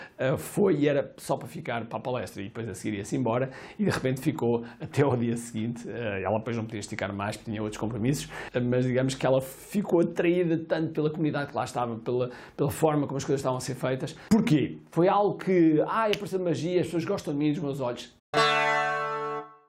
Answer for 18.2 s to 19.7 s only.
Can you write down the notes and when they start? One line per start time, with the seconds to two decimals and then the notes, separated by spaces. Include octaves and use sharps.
18.34 D3 A3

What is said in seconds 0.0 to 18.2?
uh, foi e era só para ficar para a palestra e depois a seguir ia-se embora e de repente ficou até ao dia seguinte. Uh, ela depois não podia esticar mais porque tinha outros compromissos, mas digamos que ela ficou atraída tanto pela comunidade que lá estava, pela, pela forma como as coisas estavam a ser feitas. Porquê? Foi algo que, ah, apareceu magia, as pessoas gostam de mim, dos meus olhos.